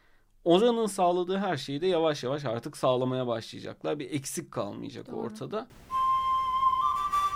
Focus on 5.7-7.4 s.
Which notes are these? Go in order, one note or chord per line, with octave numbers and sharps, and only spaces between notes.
C6
D6
D6
D6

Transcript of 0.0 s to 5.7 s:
oranın sağladığı her şeyi de yavaş yavaş artık sağlamaya başlayacaklar. Bir eksik kalmayacak doğru, ortada.